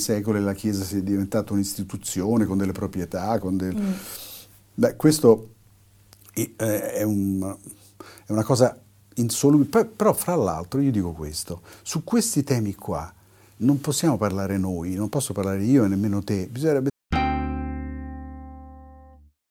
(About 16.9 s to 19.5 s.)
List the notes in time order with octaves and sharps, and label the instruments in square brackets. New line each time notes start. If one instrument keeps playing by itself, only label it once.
[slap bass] D2 [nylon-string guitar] C4 G5